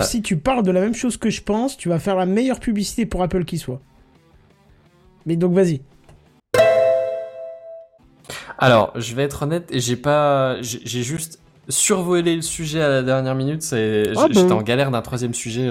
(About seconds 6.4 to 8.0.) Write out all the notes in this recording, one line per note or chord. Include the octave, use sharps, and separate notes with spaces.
C5 E5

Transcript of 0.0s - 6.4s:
si tu parles de la même chose que je pense, tu vas faire la meilleure publicité pour Apple qui soit. Mais donc, vas-y.